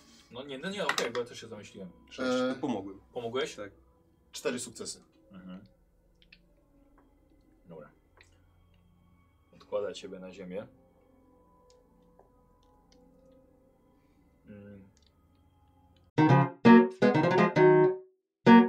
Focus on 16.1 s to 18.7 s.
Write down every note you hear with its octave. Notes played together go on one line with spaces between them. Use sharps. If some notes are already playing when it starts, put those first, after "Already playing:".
D#3
C#3 F3
F#3 A#3
G#3 B3
D#3
F3
F#3
F3 G#3
D#3 F#3
F#3 A#3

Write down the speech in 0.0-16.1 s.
No nie, no nie, okej, bo ja też się zamyśliłem. Sześć. E. Pomogłem. Pomogłeś? Tak. Cztery sukcesy. Mhm. Dobra. Odkłada ciebie na ziemię. Mm.